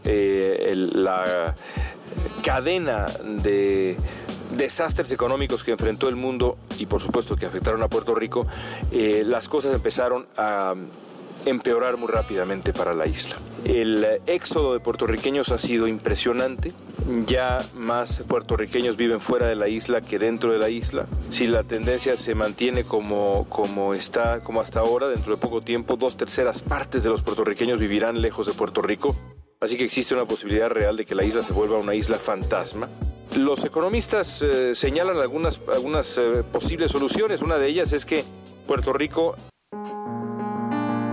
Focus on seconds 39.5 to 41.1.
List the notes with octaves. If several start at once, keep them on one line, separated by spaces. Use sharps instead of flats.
G#3
G#3
A#2
G#3
G#3
A#2
A#2 D4
A#2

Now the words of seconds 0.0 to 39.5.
eh, la cadena de desastres económicos que enfrentó el mundo y por supuesto que afectaron a Puerto Rico, eh, las cosas empezaron a empeorar muy rápidamente para la isla. El éxodo de puertorriqueños ha sido impresionante. Ya más puertorriqueños viven fuera de la isla que dentro de la isla. Si la tendencia se mantiene como, como está, como hasta ahora, dentro de poco tiempo, dos terceras partes de los puertorriqueños vivirán lejos de Puerto Rico. Así que existe una posibilidad real de que la isla se vuelva una isla fantasma. Los economistas eh, señalan algunas, algunas eh, posibles soluciones. Una de ellas es que Puerto Rico